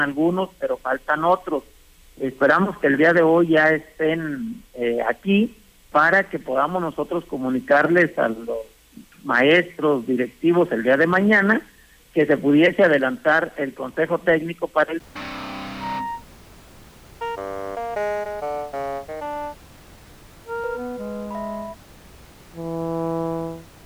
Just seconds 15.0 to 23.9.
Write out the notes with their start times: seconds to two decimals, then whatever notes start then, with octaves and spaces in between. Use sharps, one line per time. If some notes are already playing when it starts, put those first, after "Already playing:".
15.17 G2 C3
15.81 A#5
17.21 A#4
17.37 G2
17.77 A#3
17.96 G#3
18.25 G#3
18.42 D3
18.73 C#3
19.09 D#3
19.22 D4
20.47 A#4
20.64 B4
20.78 B3
20.98 G#3
21.31 E5 B5
22.56 E3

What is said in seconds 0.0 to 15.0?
algunos, pero faltan otros. Esperamos que el día de hoy ya estén eh, aquí para que podamos nosotros comunicarles a los maestros directivos el día de mañana que se pudiese adelantar el consejo técnico para el